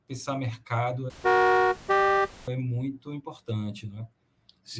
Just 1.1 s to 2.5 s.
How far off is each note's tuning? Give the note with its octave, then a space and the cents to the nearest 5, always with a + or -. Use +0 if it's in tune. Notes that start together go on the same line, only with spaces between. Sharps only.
F#4 +0 A#4 +25
G4 +0 D#5 -45